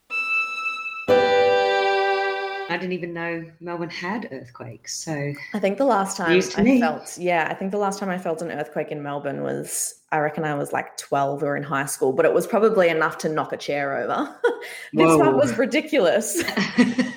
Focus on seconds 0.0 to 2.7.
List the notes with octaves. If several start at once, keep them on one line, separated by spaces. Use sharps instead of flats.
E6
G4 B4 D5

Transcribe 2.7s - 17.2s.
I didn't even know Melbourne had earthquakes. So I think the last time I me. felt, yeah, I think the last time I felt an earthquake in Melbourne was, I reckon I was like 12 or in high school, but it was probably enough to knock a chair over. this Whoa. one was ridiculous.